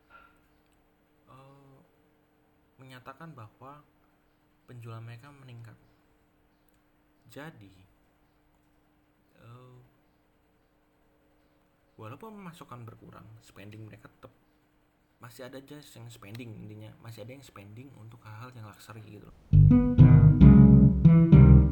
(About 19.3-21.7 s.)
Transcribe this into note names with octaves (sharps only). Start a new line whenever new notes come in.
G1
B3
G1 B2 D#3
C2 C#3 F#3 G#3
E3
C#2 C3 D#3 G3